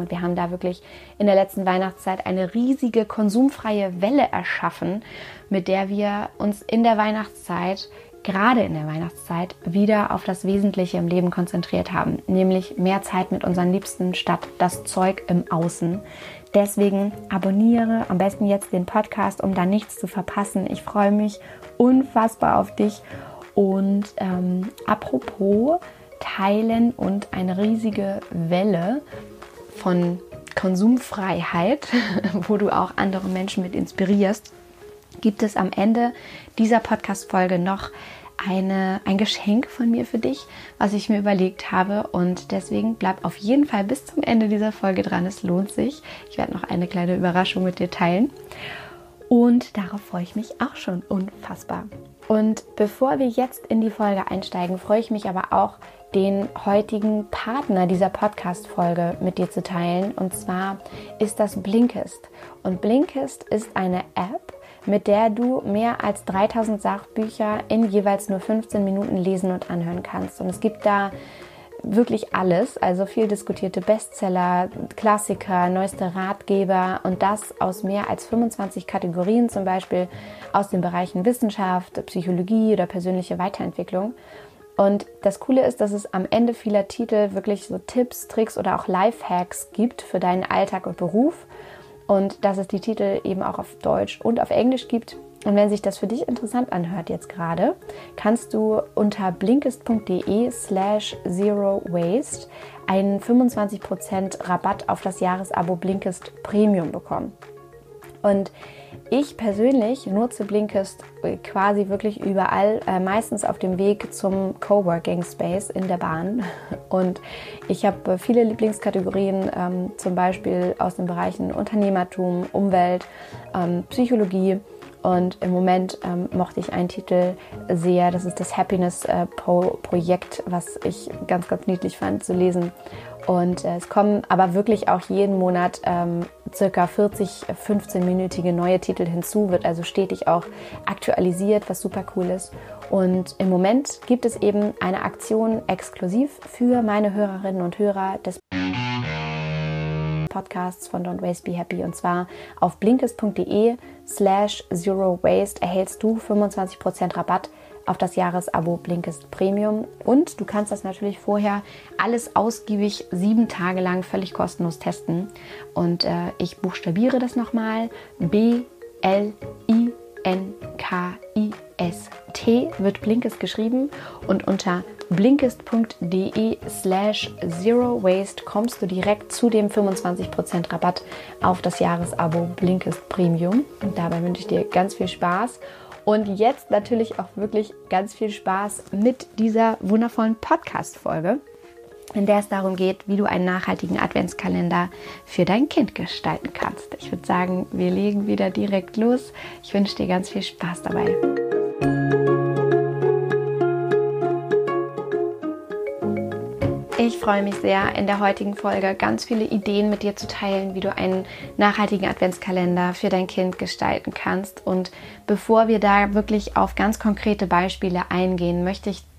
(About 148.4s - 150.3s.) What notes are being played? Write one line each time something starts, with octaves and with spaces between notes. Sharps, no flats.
F#2
B2
D#2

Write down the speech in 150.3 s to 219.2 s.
Podcasts von Don't Waste Be Happy. Und zwar auf blinkist.de slash zero waste erhältst du 25% Rabatt auf das Jahresabo Blinkist Premium. Und du kannst das natürlich vorher alles ausgiebig sieben Tage lang völlig kostenlos testen. Und äh, ich buchstabiere das nochmal. B L I N K I S T wird Blinkist geschrieben und unter blinkist.de slash zero waste kommst du direkt zu dem 25% Rabatt auf das Jahresabo Blinkist Premium. Und dabei wünsche ich dir ganz viel Spaß und jetzt natürlich auch wirklich ganz viel Spaß mit dieser wundervollen Podcast-Folge, in der es darum geht, wie du einen nachhaltigen Adventskalender für dein Kind gestalten kannst. Ich würde sagen, wir legen wieder direkt los. Ich wünsche dir ganz viel Spaß dabei. Ich freue mich sehr, in der heutigen Folge ganz viele Ideen mit dir zu teilen, wie du einen nachhaltigen Adventskalender für dein Kind gestalten kannst. Und bevor wir da wirklich auf ganz konkrete Beispiele eingehen, möchte ich